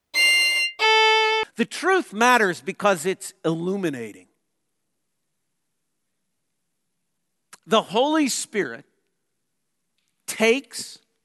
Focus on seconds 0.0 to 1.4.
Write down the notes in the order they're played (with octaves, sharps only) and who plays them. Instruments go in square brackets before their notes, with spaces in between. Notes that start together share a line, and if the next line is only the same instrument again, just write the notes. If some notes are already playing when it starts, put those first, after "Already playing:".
[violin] C7 F7
A4